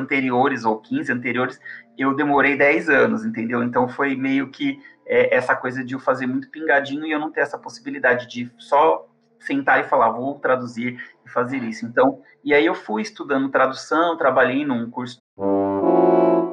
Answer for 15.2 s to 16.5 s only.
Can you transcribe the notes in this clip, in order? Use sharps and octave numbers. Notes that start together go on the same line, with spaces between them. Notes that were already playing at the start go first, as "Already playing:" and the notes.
G2
F3 A#3 C#4 E4 F#4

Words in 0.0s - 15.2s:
anteriores ou 15 anteriores eu demorei 10 anos, entendeu? Então foi meio que é, essa coisa de eu fazer muito pingadinho e eu não ter essa possibilidade de só sentar e falar, vou traduzir e fazer isso. Então, e aí eu fui estudando tradução, trabalhei num curso